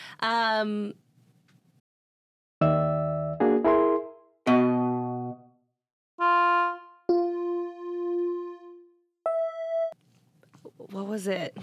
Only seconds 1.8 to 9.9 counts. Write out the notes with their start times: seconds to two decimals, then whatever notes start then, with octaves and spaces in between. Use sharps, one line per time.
2.61 D#2 D#3 D5 E5 E6
3.40 A#3 D4 F#4 G#4
3.64 E4 G#4 A#4 E5 C6
4.47 B2 D#5
6.20 F4
7.09 F4
9.26 E5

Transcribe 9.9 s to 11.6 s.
what was it?